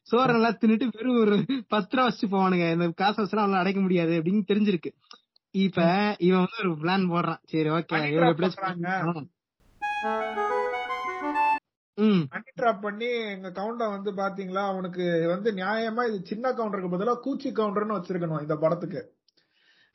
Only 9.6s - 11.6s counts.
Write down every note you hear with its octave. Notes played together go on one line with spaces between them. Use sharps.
G#5
A3
F#5
G#4
B4
F#5
C6
F#4
D4
A5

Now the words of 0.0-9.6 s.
சோறெல்லாம் தின்னுட்டு வெறும் ஒரு பத்து ரூபா வச்சுட்டு போவானுங்க. இந்த காசு வச்சுலாம் அவனால அடைக்க முடியாது அப்படின்னு தெரிஞ்சிருக்கு. இப்ப இவன் வந்து ஒரு பிளான் போடுறான். சரி ஓகே Money இவன் trap எப்படியாச்சும் பண்றாங்க.